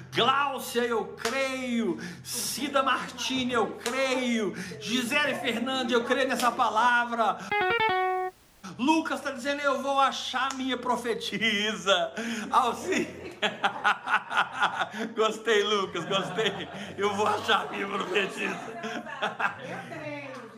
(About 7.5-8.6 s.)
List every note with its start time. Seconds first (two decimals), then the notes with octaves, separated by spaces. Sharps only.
7.52 G#4
7.61 F#4
7.70 A#4
7.80 A4
7.89 F#4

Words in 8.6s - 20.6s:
Lucas está dizendo, eu vou achar minha profetisa. Alci... gostei, Lucas, gostei. Eu vou achar minha profetisa.